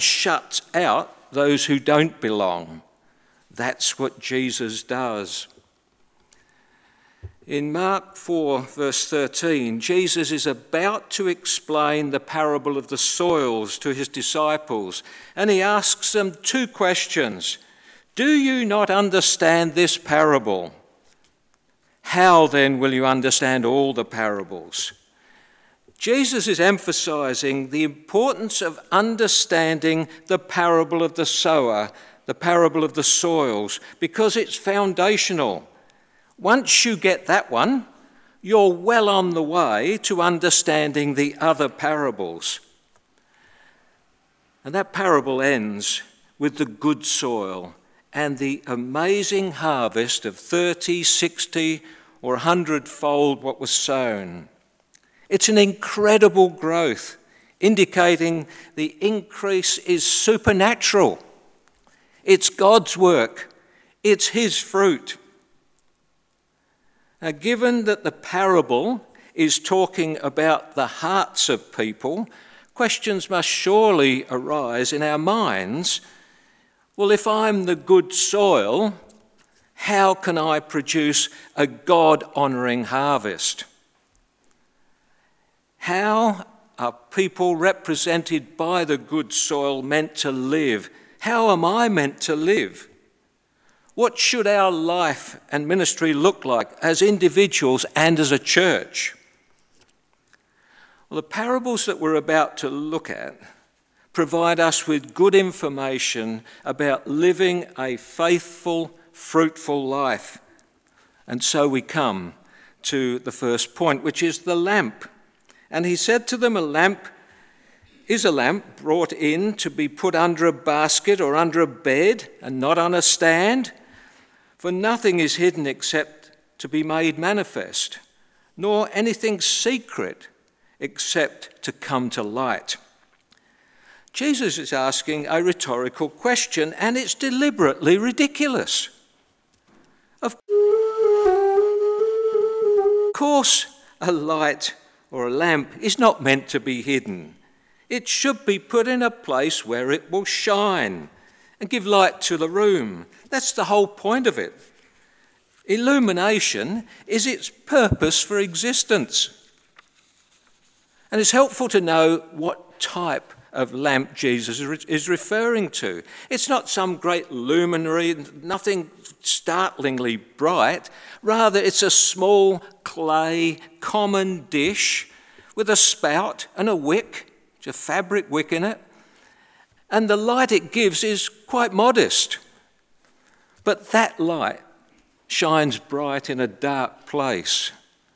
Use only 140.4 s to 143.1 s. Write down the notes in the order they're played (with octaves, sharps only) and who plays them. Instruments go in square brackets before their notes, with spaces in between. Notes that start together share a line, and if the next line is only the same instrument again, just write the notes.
[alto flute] G#4
A4
G#4
F#4
G4
G#4
G#4
A4
A4
G#4
A4
G#4
G4
G#4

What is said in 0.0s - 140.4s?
shuts out those who don't belong. That's what Jesus does. In Mark 4, verse 13, Jesus is about to explain the parable of the soils to his disciples, and he asks them two questions Do you not understand this parable? How then will you understand all the parables? Jesus is emphasizing the importance of understanding the parable of the sower, the parable of the soils, because it's foundational. Once you get that one, you're well on the way to understanding the other parables. And that parable ends with the good soil and the amazing harvest of 30, 60, or 100 fold what was sown. It's an incredible growth, indicating the increase is supernatural. It's God's work, it's His fruit. Now, given that the parable is talking about the hearts of people, questions must surely arise in our minds. Well, if I'm the good soil, how can I produce a God honouring harvest? How are people represented by the good soil meant to live? How am I meant to live? What should our life and ministry look like as individuals and as a church? Well, the parables that we're about to look at provide us with good information about living a faithful, fruitful life. And so we come to the first point, which is the lamp. And he said to them, A lamp is a lamp brought in to be put under a basket or under a bed and not on a stand? For nothing is hidden except to be made manifest, nor anything secret except to come to light. Jesus is asking a rhetorical question, and it's deliberately ridiculous. Of